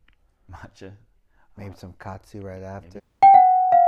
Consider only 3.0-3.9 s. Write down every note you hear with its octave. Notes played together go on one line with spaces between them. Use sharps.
G5
F#5
F5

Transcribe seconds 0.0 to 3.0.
matcha. maybe uh, some katsu right after.